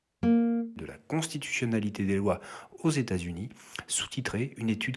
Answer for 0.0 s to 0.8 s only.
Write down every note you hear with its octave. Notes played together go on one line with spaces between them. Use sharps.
A#3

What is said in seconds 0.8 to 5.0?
de la constitutionnalité des lois aux États-Unis, sous-titrée Une étude